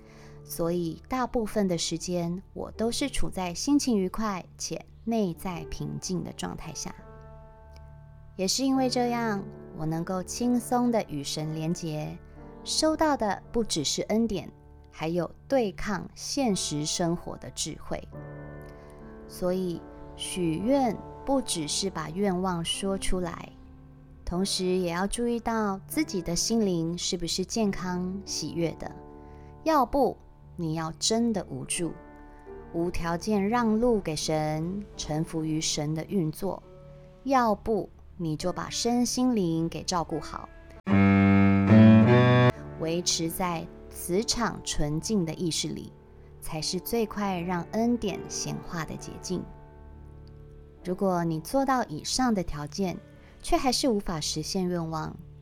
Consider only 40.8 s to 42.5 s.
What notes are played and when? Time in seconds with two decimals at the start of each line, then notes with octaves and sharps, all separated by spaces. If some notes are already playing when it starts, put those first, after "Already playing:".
40.88 G2
41.67 A2
42.07 B2